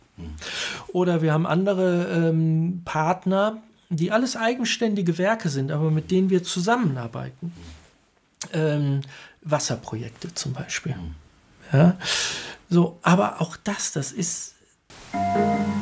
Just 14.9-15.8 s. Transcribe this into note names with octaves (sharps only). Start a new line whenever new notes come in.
G2 F5
D#3 G#3
G2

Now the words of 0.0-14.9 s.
Mhm. Oder wir haben andere ähm, Partner, die alles eigenständige Werke sind, aber mit denen wir zusammenarbeiten. Ähm, Wasserprojekte zum Beispiel. Ja? So, aber auch das, das ist